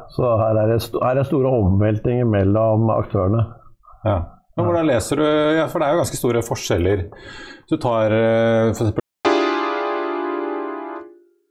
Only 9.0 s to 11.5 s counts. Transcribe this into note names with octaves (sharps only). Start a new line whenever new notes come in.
D4 E4 F4 G4 G#4